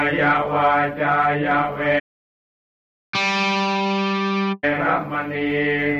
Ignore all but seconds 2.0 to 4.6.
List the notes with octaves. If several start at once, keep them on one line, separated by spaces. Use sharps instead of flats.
G3